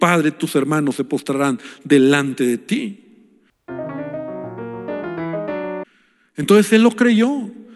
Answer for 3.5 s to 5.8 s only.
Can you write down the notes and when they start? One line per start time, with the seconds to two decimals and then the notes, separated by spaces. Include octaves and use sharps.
3.68 C3 F4
3.79 D#4
3.84 D#3 C#4
3.98 C3 D4
4.13 C3 D#4
4.28 F#3
4.43 A#2
4.58 A#3
4.73 F#3
4.88 G#3 D4
5.02 E3 F4
5.17 E3 E4
5.33 G#3 D#4
5.48 F#3 D4
5.63 F#3